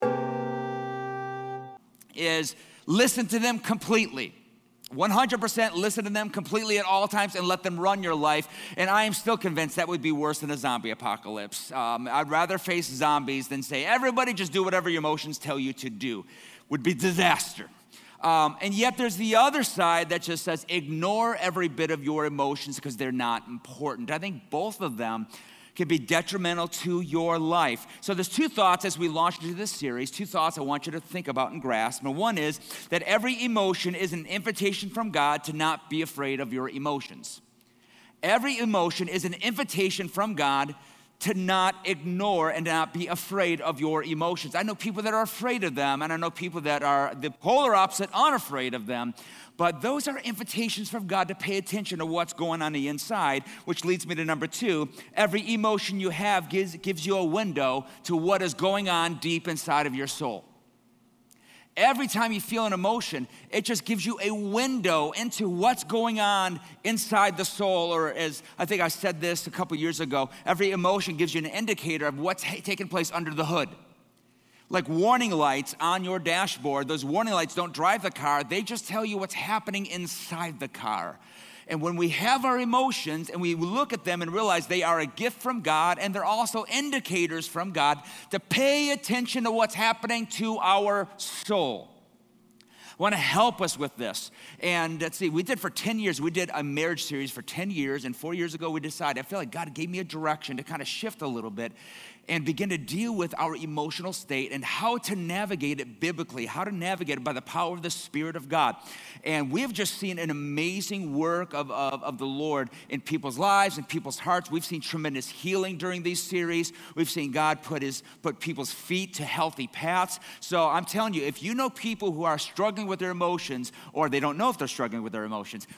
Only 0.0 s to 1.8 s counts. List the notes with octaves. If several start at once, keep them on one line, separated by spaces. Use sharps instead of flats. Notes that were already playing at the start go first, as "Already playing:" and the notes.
C3 A#3 C4 G4 G#4 B4 G#5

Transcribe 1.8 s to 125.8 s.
is listen to them completely. 100% listen to them completely at all times and let them run your life. And I am still convinced that would be worse than a zombie apocalypse. Um, I'd rather face zombies than say, everybody just do whatever your emotions tell you to do. Would be disaster. Um, and yet there's the other side that just says, ignore every bit of your emotions because they're not important. I think both of them can be detrimental to your life. So there's two thoughts as we launch into this series, two thoughts I want you to think about and grasp. And one is that every emotion is an invitation from God to not be afraid of your emotions. Every emotion is an invitation from God to not ignore and not be afraid of your emotions. I know people that are afraid of them, and I know people that are the polar opposite, unafraid of them. But those are invitations from God to pay attention to what's going on the inside, which leads me to number two. Every emotion you have gives, gives you a window to what is going on deep inside of your soul. Every time you feel an emotion, it just gives you a window into what's going on inside the soul. Or, as I think I said this a couple years ago, every emotion gives you an indicator of what's taking place under the hood. Like warning lights on your dashboard, those warning lights don't drive the car, they just tell you what's happening inside the car. And when we have our emotions and we look at them and realize they are a gift from God and they're also indicators from God to pay attention to what's happening to our soul. Want to help us with this. And let's see, we did for 10 years, we did a marriage series for 10 years. And four years ago, we decided, I feel like God gave me a direction to kind of shift a little bit and begin to deal with our emotional state and how to navigate it biblically, how to navigate it by the power of the Spirit of God. And we have just seen an amazing work of, of, of the Lord in people's lives and people's hearts. We've seen tremendous healing during these series. We've seen God put, his, put people's feet to healthy paths. So I'm telling you, if you know people who are struggling with their emotions or they don't know if they're struggling with their emotions.